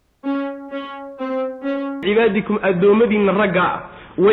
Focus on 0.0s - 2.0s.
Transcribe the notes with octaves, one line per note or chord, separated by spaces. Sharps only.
C#4
C#4
C4
C#4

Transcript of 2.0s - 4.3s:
cibaadikum addoommadiinna ragga ah. Wa